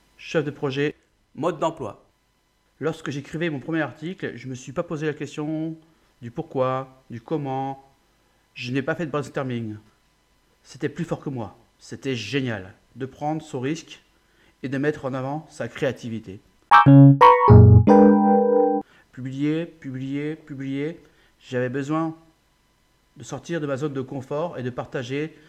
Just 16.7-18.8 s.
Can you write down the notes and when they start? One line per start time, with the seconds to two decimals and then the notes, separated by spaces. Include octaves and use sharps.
16.71 G#5 A#5 C#6 D6 E6 G6
16.86 C#3 C#4
17.21 B4 A#5 B5 C#6
17.48 F#2 A#2 G#4
17.87 G#3 D4 A#4 B4 G5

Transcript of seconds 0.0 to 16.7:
Chef de projet, mode d'emploi. Lorsque j'écrivais mon premier article, je ne me suis pas posé la question du pourquoi, du comment. Je n'ai pas fait de brainstorming. C'était plus fort que moi. C'était génial de prendre son risque et de mettre en avant sa créativité.